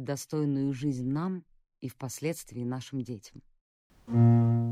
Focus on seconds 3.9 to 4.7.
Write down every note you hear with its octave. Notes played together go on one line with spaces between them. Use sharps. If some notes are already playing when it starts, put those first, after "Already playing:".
A#2